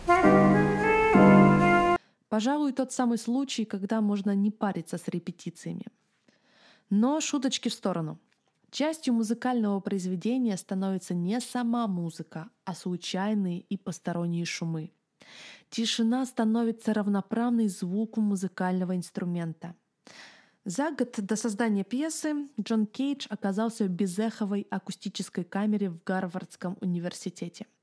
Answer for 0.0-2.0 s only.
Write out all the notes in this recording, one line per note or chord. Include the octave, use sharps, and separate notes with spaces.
F4
F#4
D3 G3 B3 D#4 G4
G#4
G#4
A4
D3 G3 B3 D#4 F4
F4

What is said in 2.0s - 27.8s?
Пожалуй, тот самый случай, когда можно не париться с репетициями. Но шуточки в сторону. Частью музыкального произведения становится не сама музыка, а случайные и посторонние шумы. Тишина становится равноправной звуку музыкального инструмента. За год до создания пьесы Джон Кейдж оказался в безэховой акустической камере в Гарвардском университете.